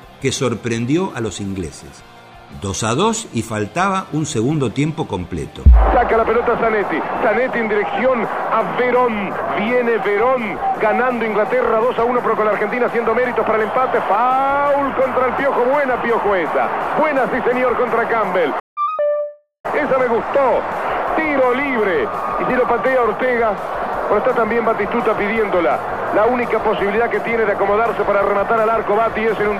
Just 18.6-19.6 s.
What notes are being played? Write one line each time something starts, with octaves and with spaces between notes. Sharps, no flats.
D6
D#6
D5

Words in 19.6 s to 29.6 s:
Esa me gustó. Tiro libre. Y si lo patea Ortega. Pero está también Batistuta pidiéndola. La única posibilidad que tiene de acomodarse para rematar al arco Bati es en un